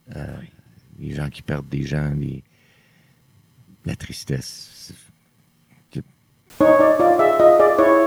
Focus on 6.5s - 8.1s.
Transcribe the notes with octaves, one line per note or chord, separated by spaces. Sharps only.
D#4 C#5
D#4 D5
F4 D5
G#4 E5
F4 D#5
G#4 D5
E4 C#5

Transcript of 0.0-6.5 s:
euh, des gens qui perdent des gens, des- la tristesse. Je